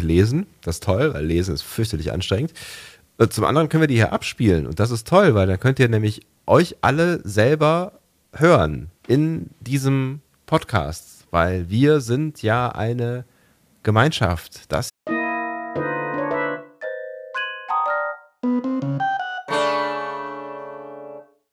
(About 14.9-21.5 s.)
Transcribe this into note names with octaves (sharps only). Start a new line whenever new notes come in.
A#3 E4 D#5
D3 D#4 F4 B4 C5 D#5
D4 C#5
B4 C5 E5
B4 C5 D#5 A6
C6 F#6 G#6 D#7 F#7
F#5 G5 A5 A#5 C6 D#6
D5 F6 A#6
B3
C4
C#3
G5
F#5
C#3 A3 D4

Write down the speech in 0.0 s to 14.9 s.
lesen, das ist toll, weil lesen ist fürchterlich anstrengend. Äh, Zum anderen können wir die hier abspielen und das ist toll, weil dann könnt ihr nämlich euch alle selber hören in diesem Podcast, weil wir sind ja eine Gemeinschaft. Das